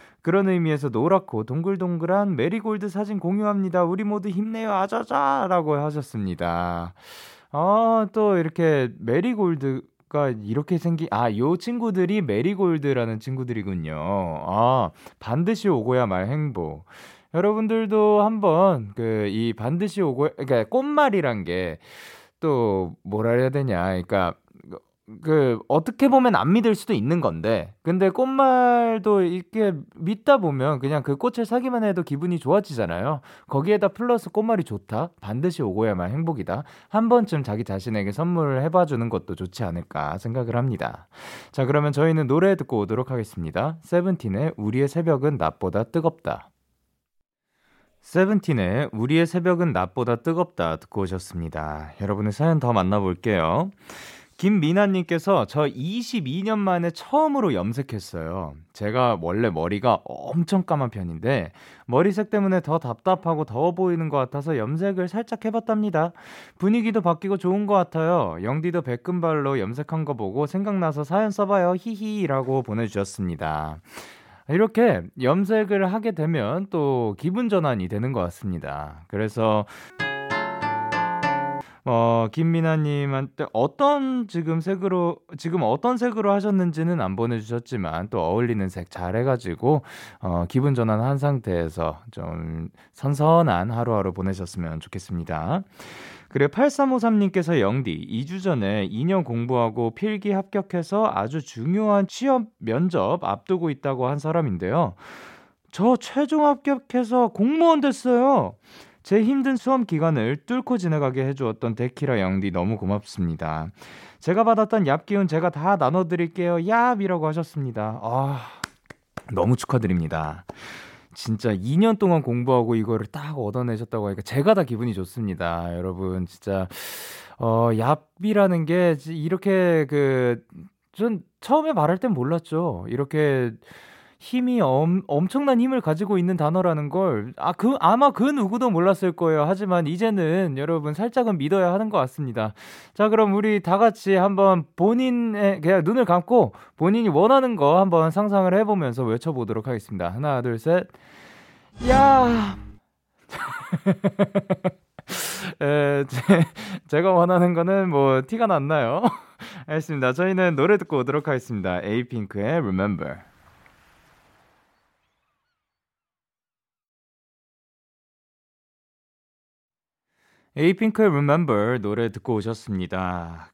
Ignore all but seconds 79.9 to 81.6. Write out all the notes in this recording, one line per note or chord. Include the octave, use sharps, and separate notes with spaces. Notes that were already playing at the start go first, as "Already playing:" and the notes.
Already playing: F#4
C#3 G#4
F#3 A3 F4
A2 D4
F3 G#3 D4
C#3 D4